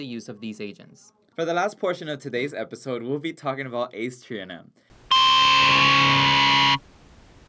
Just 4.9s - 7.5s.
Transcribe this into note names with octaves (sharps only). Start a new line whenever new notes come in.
C#3 C5